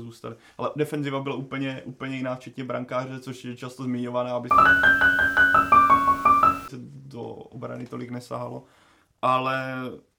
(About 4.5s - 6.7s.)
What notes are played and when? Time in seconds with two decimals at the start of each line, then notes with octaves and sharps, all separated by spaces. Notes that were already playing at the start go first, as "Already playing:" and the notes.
4.51 D6
4.58 E6
4.65 F#6
4.83 G6
5.01 F#6
5.19 G6
5.37 F#6
5.54 E6
5.72 D6
5.90 C#6
6.08 C#6
6.25 D6
6.43 E6